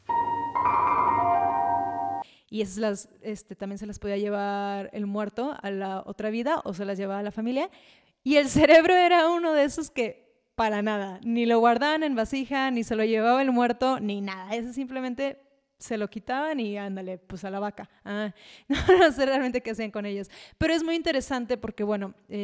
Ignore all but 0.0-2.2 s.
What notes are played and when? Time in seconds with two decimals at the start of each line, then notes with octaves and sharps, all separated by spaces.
0.09 A#5
0.55 C6
0.65 D6
0.74 C6
0.87 D6
0.98 C6
1.07 A#5
1.18 F5
1.34 G5
1.49 A#5
1.65 A#5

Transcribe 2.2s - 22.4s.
y esas las, este, también se las podía llevar el muerto a la otra vida o se las llevaba a la familia. Y el cerebro era uno de esos que para nada, ni lo guardaban en vasija, ni se lo llevaba el muerto, ni nada. Eso simplemente se lo quitaban y ándale, pues a la vaca. Ah, no, sé realmente qué hacían con ellos. Pero es muy interesante porque, bueno,